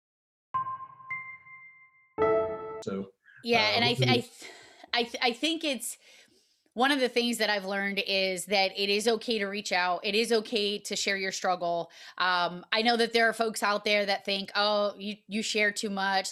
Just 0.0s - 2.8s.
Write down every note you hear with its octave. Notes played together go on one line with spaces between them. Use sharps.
C6
C7
A4 E5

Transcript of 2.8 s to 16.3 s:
So Yeah, Uh, and I, th- I, th- I, th- I think it's one of the things that I've learned is that it is okay to reach out. It is okay to share your struggle. Um, I know that there are folks out there that think, "Oh, you you share too much.